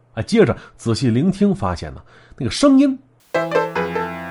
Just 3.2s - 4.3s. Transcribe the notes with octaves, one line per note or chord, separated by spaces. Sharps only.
E3 C5 E5
D5
A4 C5
F2 G#4 B4
A4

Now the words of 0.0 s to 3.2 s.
哎，接着仔细聆听，发现呢，那个声音，